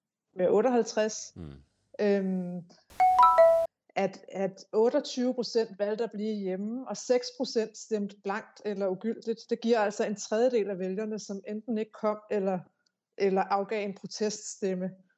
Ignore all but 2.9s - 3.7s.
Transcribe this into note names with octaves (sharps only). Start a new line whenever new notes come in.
F#5
B5 E6
E5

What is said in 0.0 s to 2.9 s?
med 58. Mm. Øhm,